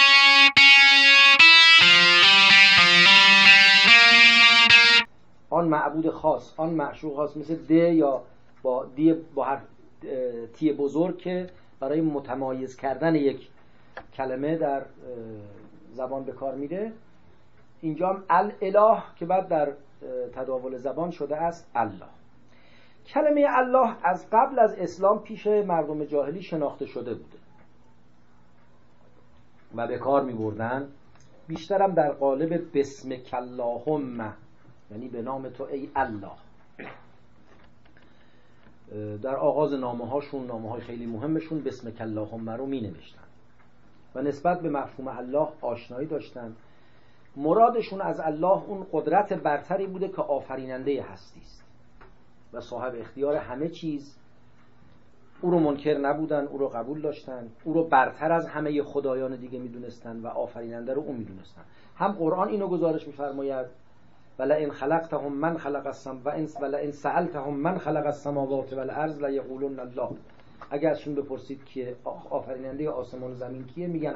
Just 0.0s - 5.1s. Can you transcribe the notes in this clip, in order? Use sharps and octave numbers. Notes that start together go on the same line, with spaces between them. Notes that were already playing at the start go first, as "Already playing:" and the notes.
Already playing: C#4
C#4
E4
F3
G3
G3
F3
G3
G3
A#3
A#3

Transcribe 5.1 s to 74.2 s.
آن معبود خاص آن معشوق خاص مثل ده یا با دی با هر تی بزرگ که برای متمایز کردن یک کلمه در زبان به کار میره. اینجا هم الاله که بعد در تداول زبان شده است الله. کلمه الله از قبل از اسلام پیش مردم جاهلی شناخته شده بوده. و به کار می بردن بیشترم در قالب بسم کلاهم یعنی به نام تو ای الله. در آغاز نامه هاشون نامه های خیلی مهمشون بسم کلاهم رو می نوشتن و نسبت به مفهوم الله آشنایی داشتن. مرادشون از الله اون قدرت برتری بوده که آفریننده هستی است. و صاحب اختیار همه چیز او رو منکر نبودن او رو قبول داشتن او رو برتر از همه خدایان دیگه می‌دونستن و آفریننده رو او می‌دونستن. هم قرآن اینو گزارش میفرماید ولا ان خلقتهم من خلق السم و ان ولا ان سالتهم من خلق السماوات والارض لا الله. اگر ازشون بپرسید که آفریننده آسمان و زمین کیه میگن